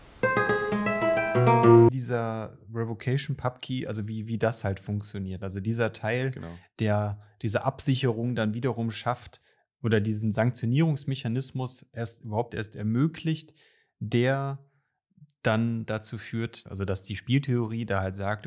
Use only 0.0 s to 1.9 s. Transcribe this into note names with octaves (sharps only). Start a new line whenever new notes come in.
C5
G#4
G#4
G#3
E5
E4
G5
B2
A#3
A#2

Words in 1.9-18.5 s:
dieser Revocation Pubkey, also wie, wie das halt funktioniert. Also dieser Teil, genau. der diese Absicherung dann wiederum schafft oder diesen Sanktionierungsmechanismus erst überhaupt erst ermöglicht, der dann dazu führt, also dass die Spieltheorie da halt sagt,